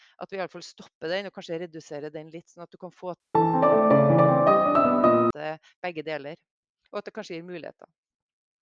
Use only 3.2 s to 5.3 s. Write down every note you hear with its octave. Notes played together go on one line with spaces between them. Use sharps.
E3 A4 A5
C4
D5 D6
A3
C#3 D5 D6
E3
D5 D6
C4
G3 D#5 D#6
D4
E5 E6
B3
A#2 D#5 D#6